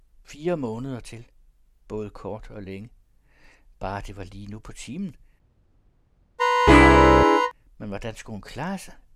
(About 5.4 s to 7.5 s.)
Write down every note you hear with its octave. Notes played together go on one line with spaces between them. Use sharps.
B4 A#5 C6
C2 D4 E4 G#4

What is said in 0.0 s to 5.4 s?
Fire måneder til. Både kort og længe. Bare det var lige nu på timen.